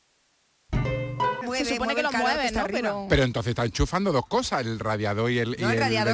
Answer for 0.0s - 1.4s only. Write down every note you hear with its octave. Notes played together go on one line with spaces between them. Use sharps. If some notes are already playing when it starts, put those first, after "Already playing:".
B2 D3 D4 D#4
C5
B4 C5 B5